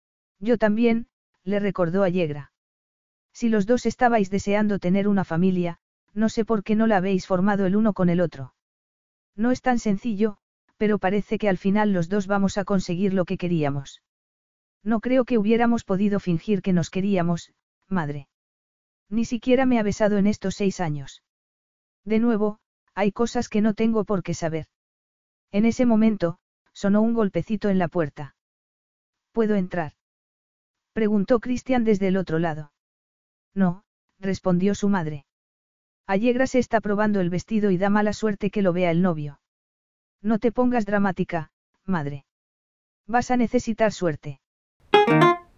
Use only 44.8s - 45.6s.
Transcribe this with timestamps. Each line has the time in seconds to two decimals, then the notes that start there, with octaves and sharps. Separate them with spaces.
44.94 G#4
45.07 D#3 A#3
45.21 F4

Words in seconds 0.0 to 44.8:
Yo también, le recordó a Yegra. Si los dos estabais deseando tener una familia, no sé por qué no la habéis formado el uno con el otro. No es tan sencillo, pero parece que al final los dos vamos a conseguir lo que queríamos. No creo que hubiéramos podido fingir que nos queríamos, madre. Ni siquiera me ha besado en estos seis años. De nuevo, hay cosas que no tengo por qué saber. En ese momento, sonó un golpecito en la puerta. ¿Puedo entrar? Preguntó Cristian desde el otro lado. No, respondió su madre. Allegra se está probando el vestido y da mala suerte que lo vea el novio. No te pongas dramática, madre. Vas a necesitar suerte.